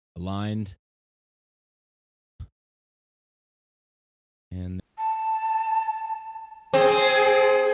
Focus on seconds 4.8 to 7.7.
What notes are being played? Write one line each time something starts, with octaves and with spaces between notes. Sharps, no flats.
A5
C4 G#4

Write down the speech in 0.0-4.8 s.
aligned. And